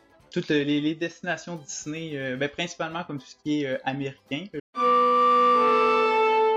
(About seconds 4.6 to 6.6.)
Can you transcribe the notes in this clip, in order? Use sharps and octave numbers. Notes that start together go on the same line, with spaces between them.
B3 D6
A4